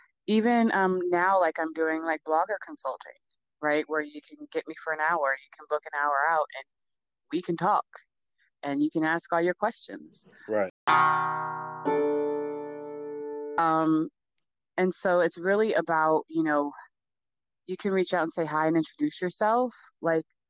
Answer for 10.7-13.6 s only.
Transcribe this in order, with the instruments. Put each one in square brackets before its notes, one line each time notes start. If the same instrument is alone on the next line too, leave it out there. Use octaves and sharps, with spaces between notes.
[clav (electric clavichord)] B2 D#3
[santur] D4 A4 D6